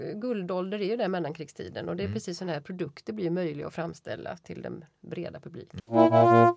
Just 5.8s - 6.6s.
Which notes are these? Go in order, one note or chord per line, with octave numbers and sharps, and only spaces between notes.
A#2
E4
A#2 E4
F4
A#2